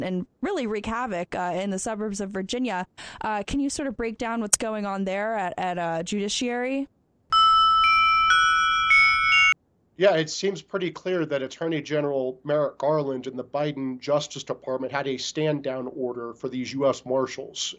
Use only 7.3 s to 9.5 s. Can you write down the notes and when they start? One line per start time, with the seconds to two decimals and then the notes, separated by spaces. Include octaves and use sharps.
7.32 E6
7.84 D7
8.30 F#6
8.90 C#7
9.32 F7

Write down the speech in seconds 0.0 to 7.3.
and really wreak havoc uh, in the suburbs of Virginia. Uh, can you sort of break down what's going on there at, at uh, Judiciary?